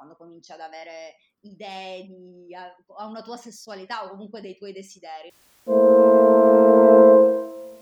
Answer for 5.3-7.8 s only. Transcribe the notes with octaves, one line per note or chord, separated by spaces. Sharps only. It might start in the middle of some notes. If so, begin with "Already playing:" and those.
A3 A#3 E4 C5